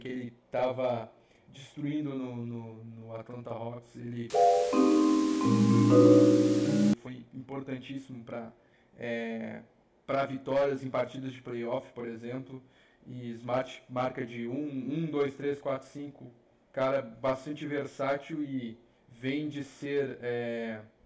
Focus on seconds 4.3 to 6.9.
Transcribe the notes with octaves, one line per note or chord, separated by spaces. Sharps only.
G#4 A4 B4 D5 F5 G5
A3 C4 C#4 D#4 G4
A#2 G3 G#3 C4
A#2 D4 F4
D4 D#4 F#4 B4 C#5 D#5
D3 G#3